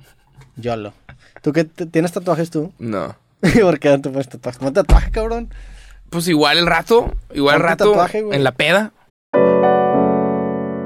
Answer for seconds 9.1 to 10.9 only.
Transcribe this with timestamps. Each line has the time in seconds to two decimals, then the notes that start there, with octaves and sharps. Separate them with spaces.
9.33 F#2 C#3 F#3 A3 C#4 B4 D5
9.63 D5 F#5
9.93 F#2 C#3 F#3 A3 C#4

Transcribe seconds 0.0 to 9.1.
Yolo. ¿Tú qué tienes tatuajes tú? No. ¿Por qué no te pones tatuajes? ¿Cómo tatuaje, cabrón? Pues igual el rato, igual el rato tatuaje, en la peda.